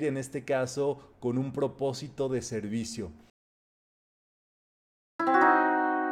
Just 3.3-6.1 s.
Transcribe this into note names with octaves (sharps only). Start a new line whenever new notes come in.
E4
C4
F#4
D#4